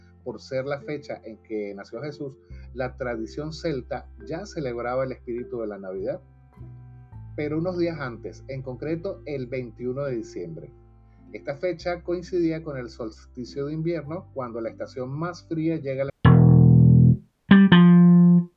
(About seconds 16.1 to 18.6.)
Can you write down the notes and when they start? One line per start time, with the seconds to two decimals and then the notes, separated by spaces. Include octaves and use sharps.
16.24 E1
17.51 G3
17.72 F3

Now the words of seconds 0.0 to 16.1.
por ser la fecha en que nació Jesús, la tradición celta ya celebraba el espíritu de la Navidad. Pero unos días antes, en concreto el 21 de diciembre. Esta fecha coincidía con el solsticio de invierno, cuando la estación más fría llega al